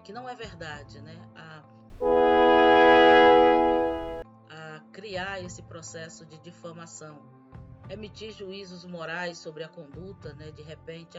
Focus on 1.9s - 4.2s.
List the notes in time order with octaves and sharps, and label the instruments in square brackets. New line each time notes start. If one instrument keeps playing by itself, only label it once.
[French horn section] B3 E4 G#4 B4